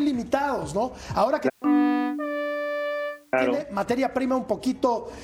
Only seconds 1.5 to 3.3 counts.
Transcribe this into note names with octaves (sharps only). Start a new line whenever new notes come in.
B3 D4
D5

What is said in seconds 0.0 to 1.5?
limitados, ¿no? Ahora que